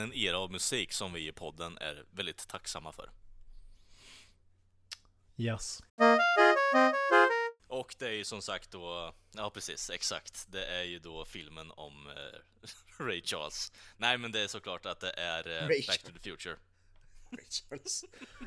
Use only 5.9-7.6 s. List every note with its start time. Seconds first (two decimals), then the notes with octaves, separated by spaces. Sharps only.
6.00 A#3 D#5
6.19 F5
6.37 F4 G#4 D#5
6.56 C#5
6.74 C4 D#5
6.92 C#5
7.11 F4 G#4 C5
7.30 A#4